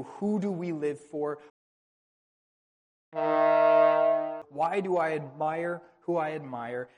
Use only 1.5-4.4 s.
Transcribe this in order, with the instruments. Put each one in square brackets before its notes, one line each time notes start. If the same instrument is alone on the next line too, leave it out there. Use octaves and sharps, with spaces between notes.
[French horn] D#3 [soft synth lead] E5